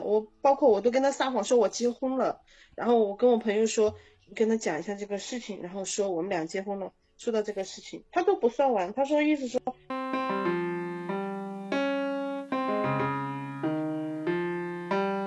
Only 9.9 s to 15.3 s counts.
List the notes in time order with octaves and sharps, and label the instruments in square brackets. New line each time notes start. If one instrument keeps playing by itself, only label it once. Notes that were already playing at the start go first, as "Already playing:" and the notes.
Already playing: [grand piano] C4
C4
G3
F3
G3
C#4
C4
G#3
C#3
C#3
D#3
F3
G3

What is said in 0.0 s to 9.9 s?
我包括我都跟他撒谎说我结婚了，然后我跟我朋友说跟他讲一下这个事情，然后说我们俩结婚了，说到这个事情，他都不算完，他说意思说。